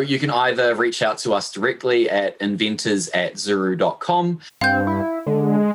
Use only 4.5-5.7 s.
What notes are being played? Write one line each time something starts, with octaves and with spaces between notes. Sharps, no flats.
G2 C4 F5 G6
E4
D3 G#3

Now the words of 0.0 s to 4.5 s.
you can either reach out to us directly at inventors at zuru.com